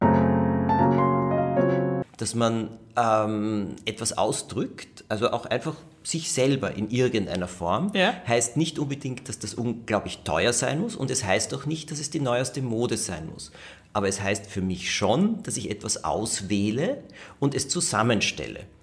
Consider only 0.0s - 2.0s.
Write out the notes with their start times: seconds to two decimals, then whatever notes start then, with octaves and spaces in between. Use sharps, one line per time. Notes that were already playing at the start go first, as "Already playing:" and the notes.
0.01 F#2 C#3 A3 C4 A#5
0.69 A5
0.79 C#3 F#3 A#3 C#4 A#5
0.98 C6
1.31 D#5
1.38 F5
1.56 C#3 F#3 C4 F4 C#5